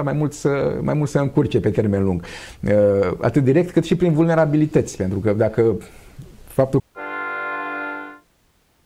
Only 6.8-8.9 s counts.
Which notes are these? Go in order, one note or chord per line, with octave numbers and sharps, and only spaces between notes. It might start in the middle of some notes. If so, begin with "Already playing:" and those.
G2 D3 D4 F4